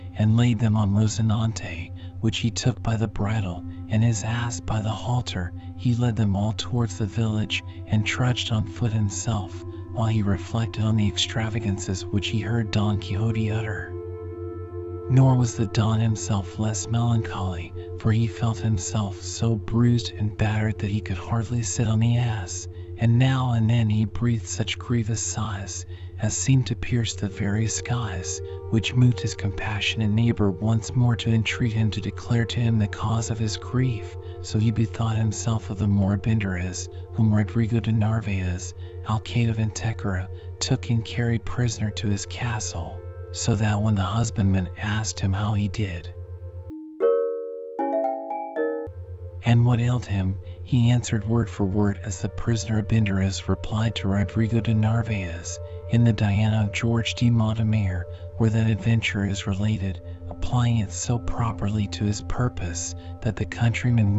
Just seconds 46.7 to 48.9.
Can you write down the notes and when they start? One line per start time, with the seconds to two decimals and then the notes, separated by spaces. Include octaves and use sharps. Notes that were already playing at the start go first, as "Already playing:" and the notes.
Already playing: D#4
47.00 G4 A#4 C#5
47.79 C#4 E4 G4 C#5 G#5
47.93 E5
48.04 G5
48.30 G#5
48.56 D#4 A#4 C#5 D#5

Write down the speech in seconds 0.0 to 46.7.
and laid them on Rozinante, which he took by the bridle, and his ass by the halter, he led them all towards the village, and trudged on foot himself, while he reflected on the extravagances which he heard Don Quixote utter. Nor was the Don himself less melancholy, for he felt himself so bruised and battered that he could hardly sit on the ass, and now and then he breathed such grievous sighs as seemed to pierce the very skies, which moved his compassionate neighbor once more to entreat him to declare to him the cause of his grief. So he bethought himself of the Moor Abindarez, whom Rodrigo de Narvaez, Alcaide of Antequera, took and carried prisoner to his castle, so that when the husbandman asked him how he did,